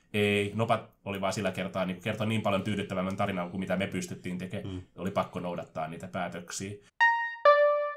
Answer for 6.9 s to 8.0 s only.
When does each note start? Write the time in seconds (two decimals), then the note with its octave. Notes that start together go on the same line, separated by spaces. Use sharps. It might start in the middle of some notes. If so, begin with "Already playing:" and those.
7.01 A#5
7.45 D5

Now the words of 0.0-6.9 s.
Ei, Nopat oli vaan sillä kertaa niin kertoi niin paljon tyydyttävämmän tarinan kuin mitä me pystyttiin tekemään. Mm. Oli pakko noudattaa niitä päätöksiä.